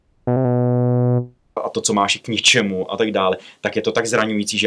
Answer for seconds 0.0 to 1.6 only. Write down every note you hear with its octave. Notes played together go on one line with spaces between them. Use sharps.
B2
C3
B2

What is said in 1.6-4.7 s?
a to, co máš, k ničemu a tak dále, tak je to tak zraňující, že